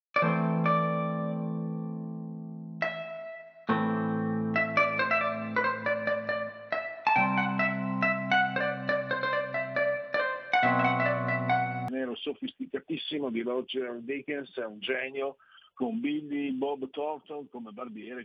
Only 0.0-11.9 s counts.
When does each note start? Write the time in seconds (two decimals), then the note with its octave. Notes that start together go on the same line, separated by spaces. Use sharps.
0.16 D5
0.22 E3 A3 C4 C5
0.66 D5
2.82 E5
3.69 A2 E3 A3 C4
4.56 E5
4.77 D5
4.99 C5
5.11 E5
5.21 D5
5.56 B4
5.64 C5
5.86 D5
6.07 D5
6.29 D5
6.72 E5
7.07 A5
7.16 C3 G3 C4 G5
7.38 F#5
7.59 E5
8.02 E5
8.32 F#5
8.56 C5
8.60 D5
8.89 D5
9.11 C5
9.23 C5
9.33 D5
9.54 E5
9.76 D5
10.14 D5
10.19 C5
10.53 F#5
10.63 B2 F#3 C4 E5
10.79 E5
10.84 F#5
11.00 E5
11.06 D5
11.28 E5
11.49 F#5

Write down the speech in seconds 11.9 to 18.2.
nero, sofisticatissimo di Roger Dickens, è un genio, con Billy Bob Thornton come barbiere